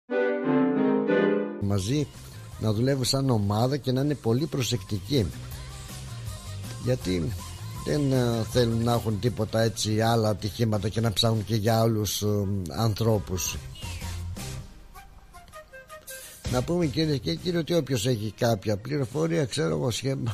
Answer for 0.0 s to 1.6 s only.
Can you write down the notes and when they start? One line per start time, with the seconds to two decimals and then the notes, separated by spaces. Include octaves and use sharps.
0.10 B3 D4 G4 B4
0.42 D3 F3 C4
0.75 D#3 G#3 C4
1.07 F3 G#3 D4 G4 B4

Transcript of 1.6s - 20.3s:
μαζί να δουλεύουν σαν ομάδα και να είναι πολύ προσεκτικοί. Γιατί δεν ε, θέλουν να έχουν τίποτα έτσι άλλα ατυχήματα και να ψάχνουν και για άλλους ε, ανθρώπους να πούμε κύριε και κύριε ότι όποιος έχει κάποια πληροφορία, ξέρω εγώ,